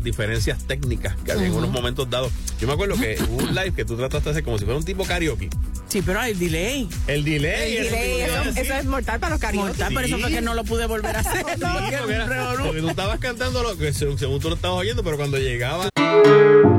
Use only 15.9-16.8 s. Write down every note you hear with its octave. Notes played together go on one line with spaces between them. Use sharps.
E3 D4
G#4
D3 G#3
G2 A#2 A5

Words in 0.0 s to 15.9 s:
diferencias técnicas que había en unos momentos dados. Yo me acuerdo que hubo un live que tú trataste de hacer como si fuera un tipo karaoke. Sí, pero hay delay. El delay. El eso delay, eso, es mortal para los karaoke. Mortal, por eso fue que no lo pude volver a hacer. Sí, porque porque, era porque tú estabas cantando lo que según, tú lo estabas oyendo, pero cuando llegaba a